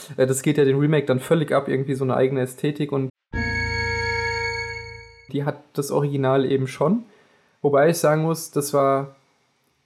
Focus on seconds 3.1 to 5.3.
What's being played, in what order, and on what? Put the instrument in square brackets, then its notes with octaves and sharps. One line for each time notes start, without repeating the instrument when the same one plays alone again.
[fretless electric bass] A1 E2 A#3 [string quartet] A#4 [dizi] G#6 [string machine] C#7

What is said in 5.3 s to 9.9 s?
die hat das Original eben schon. Wobei ich sagen muss, das war